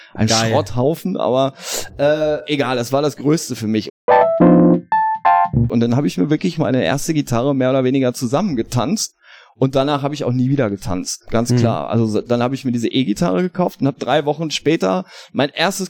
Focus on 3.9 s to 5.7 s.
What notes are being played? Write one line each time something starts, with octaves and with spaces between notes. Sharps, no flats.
B4 D5 D#5 G5 A5
E5
F3 B3 D4 D#4 F4 C5
A5
F5 G5 A5 C6
C#2 A#2